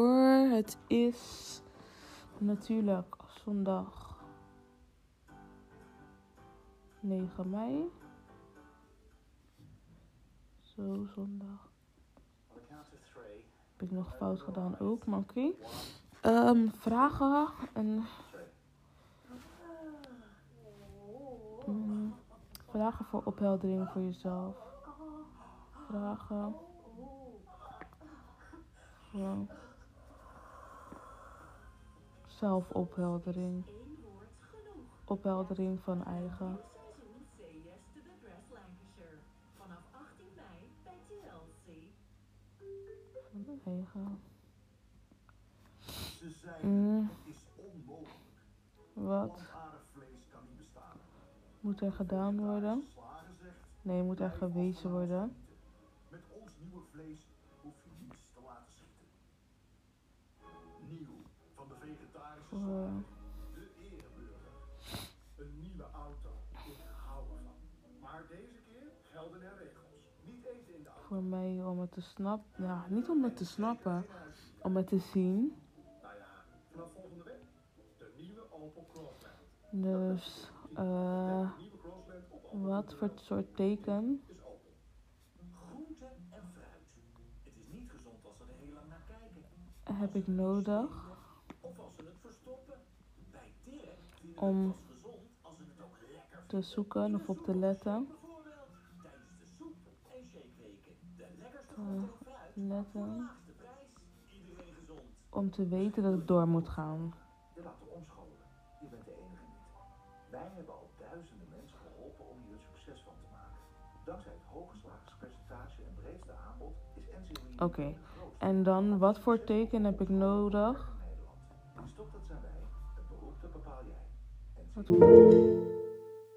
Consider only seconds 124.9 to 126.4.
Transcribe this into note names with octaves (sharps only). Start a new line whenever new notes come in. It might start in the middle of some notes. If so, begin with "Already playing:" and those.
Already playing: A2 F3 A3
A#4
A4